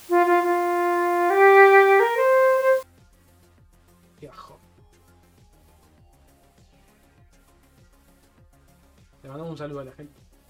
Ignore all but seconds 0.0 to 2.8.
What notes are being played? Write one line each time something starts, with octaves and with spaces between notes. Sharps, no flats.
F4
F4
F4
G4
A#4
C5
C5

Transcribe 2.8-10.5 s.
Qué bajo. Le mandamos un saludo a la gente